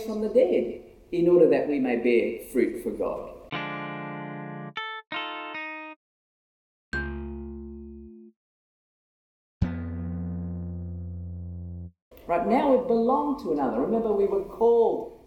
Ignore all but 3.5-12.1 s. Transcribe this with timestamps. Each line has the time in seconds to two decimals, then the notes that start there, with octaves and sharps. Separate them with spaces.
3.52 D3 F3 G#3 D4
4.77 A4
5.12 D#4 F4 A4
5.54 D#4
6.93 C#2 A3 F4 G#5 G6
9.61 F2 F3 B3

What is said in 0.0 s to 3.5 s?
from the dead, in order that we may bear fruit for God.